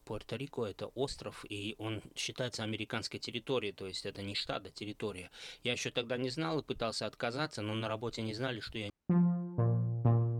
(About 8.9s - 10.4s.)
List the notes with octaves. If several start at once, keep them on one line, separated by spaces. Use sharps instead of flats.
F3
A#2
A#2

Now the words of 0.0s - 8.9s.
Пуэрто-Рико– это остров, и он считается американской территорией, то есть это не штат, а территория. Я еще тогда не знал и пытался отказаться, но на работе не знали, что я